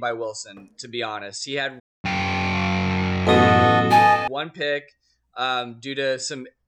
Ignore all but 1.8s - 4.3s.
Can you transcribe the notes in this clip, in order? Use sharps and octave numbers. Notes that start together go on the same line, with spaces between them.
F#2 G5
A1 B2 F#4 A4 D#5 D#6
D#5 G#5 A5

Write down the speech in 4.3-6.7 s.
one pick um, due to some